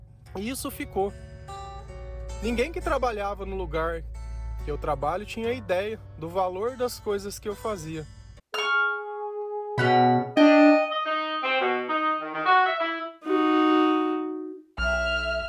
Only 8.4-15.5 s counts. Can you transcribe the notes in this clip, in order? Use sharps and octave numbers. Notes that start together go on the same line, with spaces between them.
G#4 C#6 F6
B2 C#4 F#5 B5
D4 D#5 G5
D#5
D#4
C4
B2
D#4
D#3
D#3
F#4
E5
E4
D#4 F#4
B1 E5 F6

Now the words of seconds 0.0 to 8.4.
E isso ficou. Ninguém que trabalhava no lugar que eu trabalho tinha ideia do valor das coisas que eu fazia